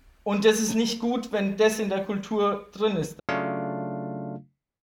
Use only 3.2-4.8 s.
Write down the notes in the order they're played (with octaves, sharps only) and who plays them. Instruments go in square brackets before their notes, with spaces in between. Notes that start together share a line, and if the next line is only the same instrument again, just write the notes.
[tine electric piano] C#3 F#3 A3 D4 F4 F5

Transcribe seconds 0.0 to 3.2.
Und das ist nicht gut, wenn das in der Kultur drin ist.